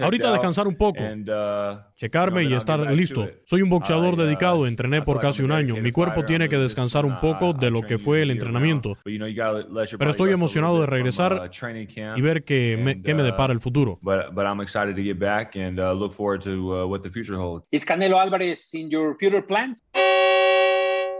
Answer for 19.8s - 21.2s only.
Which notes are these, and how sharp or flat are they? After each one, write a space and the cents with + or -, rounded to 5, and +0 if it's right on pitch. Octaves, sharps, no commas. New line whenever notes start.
G4 -40 C#5 +0